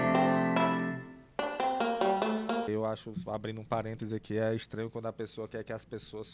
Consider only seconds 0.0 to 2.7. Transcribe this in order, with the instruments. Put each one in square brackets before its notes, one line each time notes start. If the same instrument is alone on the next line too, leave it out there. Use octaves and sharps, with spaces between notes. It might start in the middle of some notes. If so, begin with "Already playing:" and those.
Already playing: [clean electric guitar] C3 F3 A3 D4
[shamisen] C4
E4
D4
C4
A#3
G3
A3
A#3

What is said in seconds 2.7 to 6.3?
Eu acho, abrindo um parêntese aqui, é estranho quando a pessoa quer que as pessoas